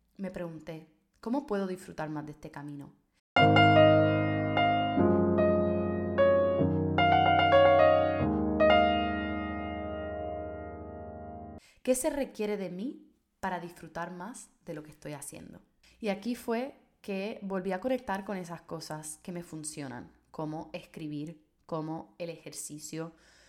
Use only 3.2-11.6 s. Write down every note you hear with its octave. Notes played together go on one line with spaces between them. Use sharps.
G#1 G#2 D#3 F5
F5
D#5
F5
F#2 F3 G#3
D#5
C#5
F#2 D#3 F#3
F5
F#5
F5
F5
C#5
F5
D#5
D#2 D#3 G#3
D#5
F5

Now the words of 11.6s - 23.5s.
¿Qué se requiere de mí para disfrutar más de lo que estoy haciendo? Y aquí fue que volví a conectar con esas cosas que me funcionan, como escribir, como el ejercicio,